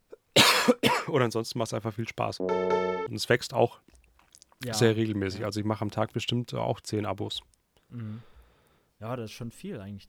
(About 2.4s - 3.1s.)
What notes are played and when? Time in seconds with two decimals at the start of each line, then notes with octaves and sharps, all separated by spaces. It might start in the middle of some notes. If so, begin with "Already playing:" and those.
Already playing: F#2
2.49 A4
2.70 A4